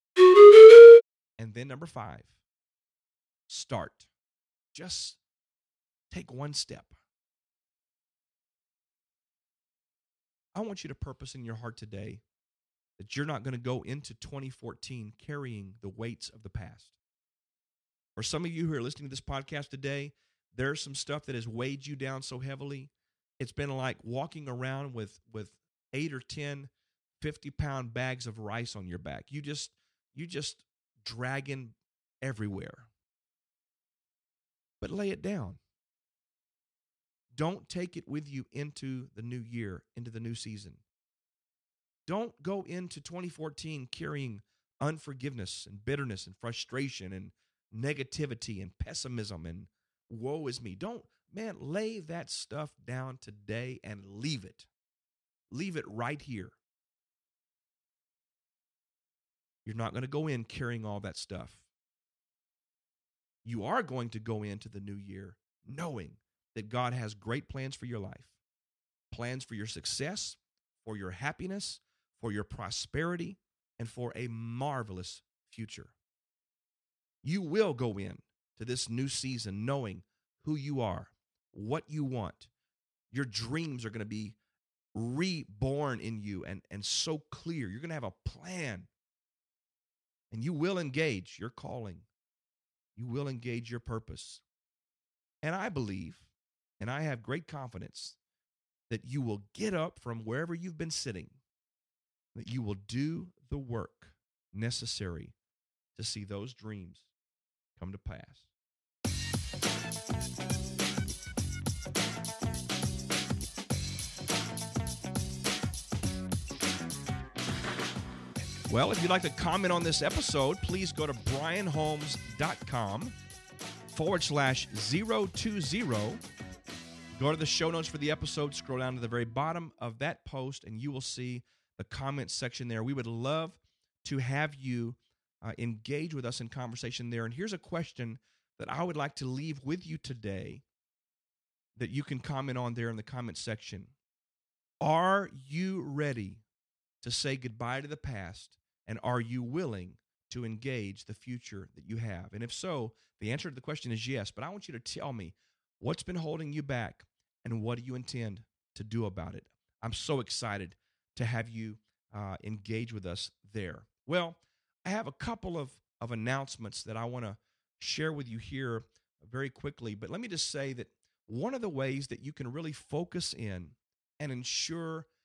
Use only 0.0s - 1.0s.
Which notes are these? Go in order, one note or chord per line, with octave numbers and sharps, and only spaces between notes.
F#4
G#4
A4
A#4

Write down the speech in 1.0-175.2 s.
And then number five, start. Just take one step. I want you to purpose in your heart today that you're not going to go into 2014 carrying the weights of the past. For some of you who are listening to this podcast today, there's some stuff that has weighed you down so heavily. It's been like walking around with with eight or 10 50 pound bags of rice on your back. You just you just dragging everywhere. But lay it down. Don't take it with you into the new year, into the new season. Don't go into 2014 carrying unforgiveness and bitterness and frustration and negativity and pessimism and woe is me. Don't, man, lay that stuff down today and leave it. Leave it right here. You're not going to go in carrying all that stuff. You are going to go into the new year knowing that God has great plans for your life plans for your success, for your happiness, for your prosperity, and for a marvelous future. You will go in to this new season knowing who you are, what you want. Your dreams are going to be reborn in you and, and so clear. You're going to have a plan. And you will engage your calling. You will engage your purpose. And I believe and I have great confidence that you will get up from wherever you've been sitting, that you will do the work necessary to see those dreams come to pass. Well, if you'd like to comment on this episode, please go to brianholmes.com forward slash 020 Go to the show notes for the episode, scroll down to the very bottom of that post, and you will see the comments section there. We would love to have you uh, engage with us in conversation there. And here's a question that I would like to leave with you today that you can comment on there in the comment section. Are you ready to say goodbye to the past? And are you willing to engage the future that you have? And if so, the answer to the question is yes. But I want you to tell me what's been holding you back and what do you intend to do about it? I'm so excited to have you uh, engage with us there. Well, I have a couple of, of announcements that I want to share with you here very quickly, but let me just say that one of the ways that you can really focus in and ensure